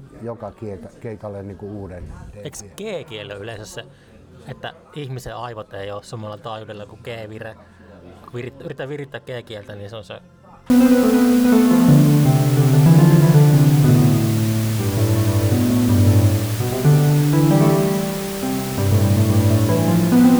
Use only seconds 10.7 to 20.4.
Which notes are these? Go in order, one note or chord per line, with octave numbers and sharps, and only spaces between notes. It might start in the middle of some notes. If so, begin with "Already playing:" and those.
Already playing: B3 C4
C4
B3
A3
B3
B3
A3
F3
D3
C3
D3
C3
D3
E3
F3
F3
E3
D3
C3
B2
A2
G2
A2
A2
G2
A2
B2
A2
G2
A2
B2
C3
D3
D3
E3
G3
A3
G3
C3
G2
A2
G2
A2
G2
A2
E3
F3
B3
C4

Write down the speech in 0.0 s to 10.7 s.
joka keika, keikalle niin kuin uuden Eikö. G-kieli yleensä se, että ihmisen aivot ei ole samalla taajuudella kuin G-vire? Kun virit- yrittää virittää G-kieltä, niin se on se...